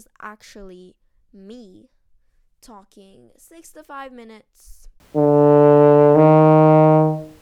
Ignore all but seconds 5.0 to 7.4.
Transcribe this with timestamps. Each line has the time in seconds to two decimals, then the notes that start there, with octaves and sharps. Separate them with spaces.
5.17 D3
6.16 D#3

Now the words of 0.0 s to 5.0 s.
is actually me talking six to five minutes